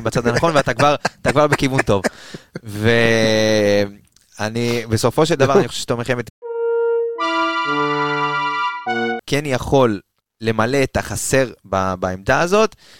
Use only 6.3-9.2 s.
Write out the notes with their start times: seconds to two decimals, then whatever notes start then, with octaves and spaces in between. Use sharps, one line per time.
6.44 A#4
7.18 E4 B5 D6 F6
7.67 D3
8.86 A#2 F#5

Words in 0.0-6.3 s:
בצד הנכון, ואתה כבר, כבר בכיוון טוב. ואני, בסופו של דבר, אני חושב שתומר חמד